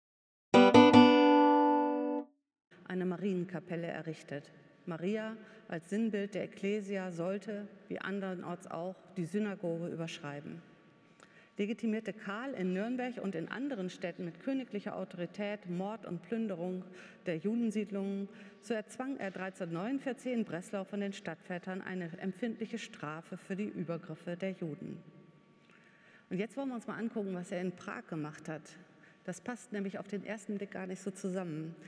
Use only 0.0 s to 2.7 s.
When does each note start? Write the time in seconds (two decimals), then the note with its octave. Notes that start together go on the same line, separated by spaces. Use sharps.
0.54 G3 B3
0.74 B3 D4
0.93 B3 D4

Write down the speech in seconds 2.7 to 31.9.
eine Marienkapelle errichtet. Maria als Sinnbild der Ekklesia sollte, wie andernorts auch, die Synagoge überschreiben. Legitimierte Karl in Nürnberg und in anderen Städten mit königlicher Autorität Mord und Plünderung der Judensiedlungen, so erzwang er 1349 in Breslau von den Stadtvätern eine empfindliche Strafe für die Übergriffe der Juden. Und jetzt wollen wir uns mal angucken, was er in Prag gemacht hat. Das passt nämlich auf den ersten Blick gar nicht so zusammen.